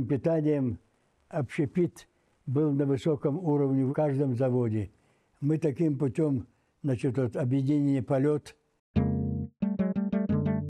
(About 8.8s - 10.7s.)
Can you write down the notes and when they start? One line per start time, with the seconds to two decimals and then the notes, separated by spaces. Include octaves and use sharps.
8.96 F2 C#3 G#3 A#3
9.62 G3 A3
9.79 F#3 G#3
9.96 G3 A3
10.12 G3 A3
10.29 F#2 D3 G#3 A#3
10.45 G3 A3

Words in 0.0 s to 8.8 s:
питанием. Общепит был на высоком уровне в каждом заводе. Мы таким путем, значит, вот объединение «Полет»–